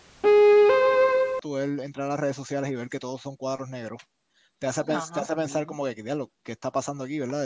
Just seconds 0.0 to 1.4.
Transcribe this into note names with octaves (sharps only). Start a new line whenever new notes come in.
G#4
C5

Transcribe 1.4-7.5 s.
Tú ver, entrar a las redes sociales y ver que todos son cuadros negros. Te hace, Ajá. te hace pensar como que, diablo, ¿qué está pasando aquí, verdad?